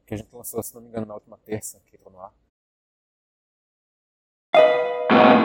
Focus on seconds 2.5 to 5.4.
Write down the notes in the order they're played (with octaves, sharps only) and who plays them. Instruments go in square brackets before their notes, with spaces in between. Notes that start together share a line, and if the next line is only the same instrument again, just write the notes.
[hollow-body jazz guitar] B4 D#5 F5
[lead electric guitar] G#2 B2